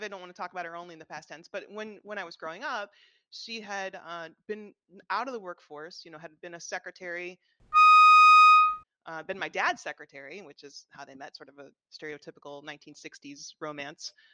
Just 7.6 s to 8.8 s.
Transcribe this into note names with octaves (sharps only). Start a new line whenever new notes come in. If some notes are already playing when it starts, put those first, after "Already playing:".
D#6